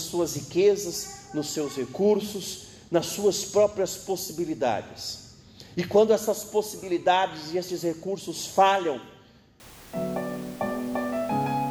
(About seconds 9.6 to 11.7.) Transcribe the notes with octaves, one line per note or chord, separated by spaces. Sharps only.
D3 F#3 B3 E5
D5
B2 G#3 B3 D5
D5
E5
C#3 G#3 B3 G#5
G#5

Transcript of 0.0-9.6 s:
suas riquezas, nos seus recursos, nas suas próprias possibilidades. E quando essas possibilidades e esses recursos falham,